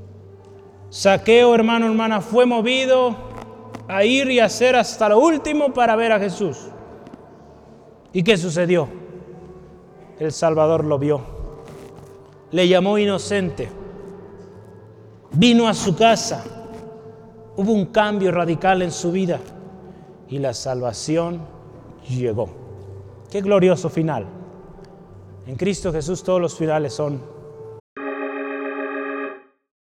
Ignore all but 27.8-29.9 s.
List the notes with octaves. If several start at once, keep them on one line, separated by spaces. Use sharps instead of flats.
C#4 G4 G#4 D#5